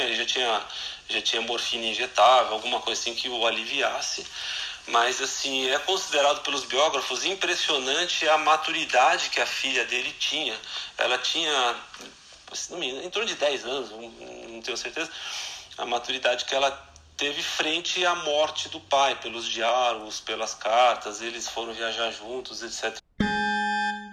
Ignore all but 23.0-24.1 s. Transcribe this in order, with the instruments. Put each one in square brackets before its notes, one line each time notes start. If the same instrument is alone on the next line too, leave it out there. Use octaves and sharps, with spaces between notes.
[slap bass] G#3 [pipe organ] G#5 G6 A6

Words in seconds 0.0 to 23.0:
Ele já tinha, já tinha morfina injetável, alguma coisa assim que o aliviasse. Mas, assim, é considerado pelos biógrafos impressionante a maturidade que a filha dele tinha. Ela tinha, em torno de 10 anos, não tenho certeza, a maturidade que ela teve frente à morte do pai, pelos diálogos, pelas cartas, eles foram viajar juntos, etc